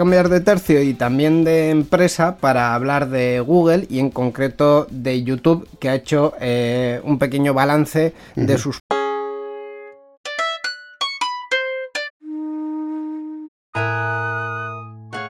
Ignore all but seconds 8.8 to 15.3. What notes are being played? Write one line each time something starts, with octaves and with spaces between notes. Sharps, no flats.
C#4 G#4
D5
E5
F#6
C#6
B5
C5
D5
D#4
A2 A#4 E5 G#5 A#5 D#6 F#6 D#7
A3 G#4 C#5 F5 F#5 C#6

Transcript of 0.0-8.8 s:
cambiar de tercio y también de empresa para hablar de Google y en concreto de YouTube que ha hecho eh, un pequeño balance de sus